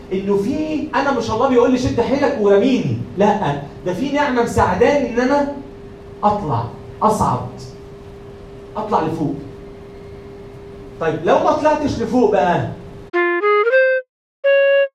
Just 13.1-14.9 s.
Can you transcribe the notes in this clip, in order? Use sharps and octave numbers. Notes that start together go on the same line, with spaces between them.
F4
G#4
A#4
C5
C#5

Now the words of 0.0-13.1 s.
إنه في أنا مش الله بيقول لي شد حيلك ورميني. لا ده في نعمة مساعداني إن أنا أطلع أصعد أطلع لفوق. طيب لو ما طلعتش لفوق بقى